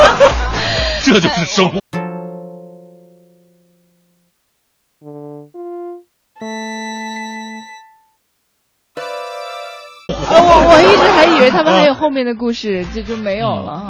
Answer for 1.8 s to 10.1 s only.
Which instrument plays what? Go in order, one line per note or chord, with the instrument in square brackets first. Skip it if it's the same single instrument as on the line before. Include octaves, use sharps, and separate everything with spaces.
[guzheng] F3 F#3 A4
[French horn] D3
F4
[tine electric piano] A3 [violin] A5 B6
[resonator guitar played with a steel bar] B4 [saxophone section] C5 E5 F5 [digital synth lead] D5 [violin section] D6 E6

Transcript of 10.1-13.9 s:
我我一直还以为他们还有后面的故事，就就没有了哈。